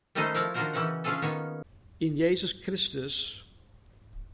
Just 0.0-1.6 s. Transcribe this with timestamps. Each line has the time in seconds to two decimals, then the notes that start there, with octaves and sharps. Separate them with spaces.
0.15 D#3 G3 A3 C#4 D#4 C5
0.35 F3 E4 A#4 C#5 D5
0.54 D#3 D4 F4 F#4 A#4 C5
0.73 C#3 E3 C#4 D#4 F#5
1.04 C#4 D4 F4 G#4 A4
1.22 D#3 A#3 B3 C#5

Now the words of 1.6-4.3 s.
in Jezus Christus